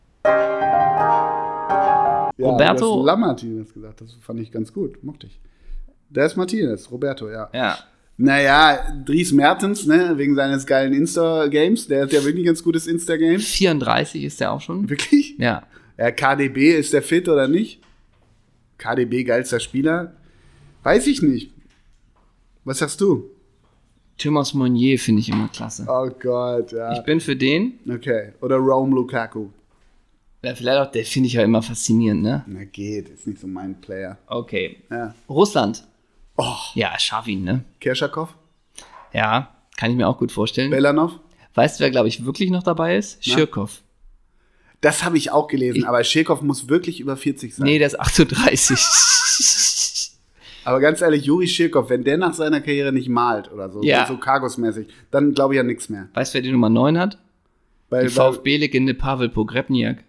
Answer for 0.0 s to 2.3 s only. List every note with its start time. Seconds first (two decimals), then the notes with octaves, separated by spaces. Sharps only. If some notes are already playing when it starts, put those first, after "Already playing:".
0.25 C#4 G4 C5 D#5
0.61 G5
0.73 F5
0.80 G5
0.97 A#3 D#4 G#4 G#5
1.69 G3 C#4 G#4 C#5 G5
1.87 G#5
2.05 F5